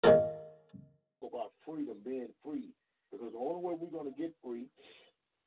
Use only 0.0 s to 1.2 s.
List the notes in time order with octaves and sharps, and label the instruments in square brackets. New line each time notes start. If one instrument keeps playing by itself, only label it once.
[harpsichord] G#2 D#3 A#3 F4 A#4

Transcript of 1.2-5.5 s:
about freedom, being free. Because the only way we're going to get free,